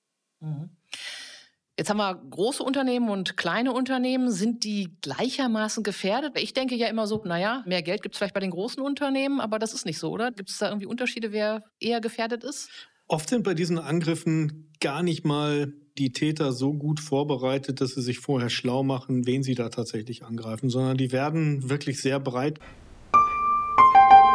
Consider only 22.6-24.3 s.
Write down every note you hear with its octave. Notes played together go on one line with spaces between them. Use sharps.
D6
C6
G5
G5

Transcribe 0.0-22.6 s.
Mhm. Jetzt haben wir große Unternehmen und kleine Unternehmen. Sind die gleichermaßen gefährdet? Ich denke ja immer so, naja, mehr Geld gibt es vielleicht bei den großen Unternehmen, aber das ist nicht so, oder? Gibt es da irgendwie Unterschiede, wer eher gefährdet ist? Oft sind bei diesen Angriffen gar nicht mal die Täter so gut vorbereitet, dass sie sich vorher schlau machen, wen sie da tatsächlich angreifen, sondern die werden wirklich sehr breit